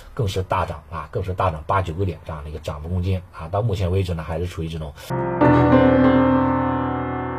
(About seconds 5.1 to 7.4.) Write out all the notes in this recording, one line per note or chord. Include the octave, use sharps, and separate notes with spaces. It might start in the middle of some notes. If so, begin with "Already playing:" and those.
Already playing: C2 C3 F3
E2 B2 D4
C4
C4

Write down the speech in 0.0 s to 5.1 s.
更是大涨啊，更是大涨八九个点这样的一个涨幅空间啊。到目前为止呢，还是处于这种